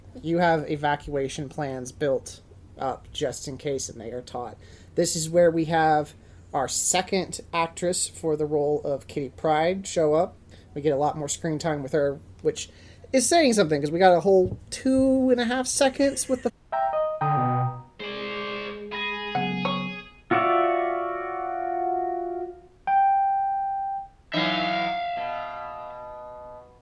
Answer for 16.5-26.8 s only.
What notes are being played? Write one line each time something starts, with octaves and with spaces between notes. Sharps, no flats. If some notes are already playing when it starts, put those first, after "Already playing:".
E5 G5 A#5
D#5
D3 G5 A#5 D#6
B2
G#3 C5 D5
G#4 B5 A#6
C#3 F#3 B3 F#5
C#5
F4 F#4 C#5 D5 E5
G5
E3 F#3 D#4 E5 F5
B2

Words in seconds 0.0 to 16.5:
You have evacuation plans built up just in case, and they are taught. This is where we have our second actress for the role of Kitty Pryde show up. We get a lot more screen time with her, which is saying something because we got a whole two and a half seconds with the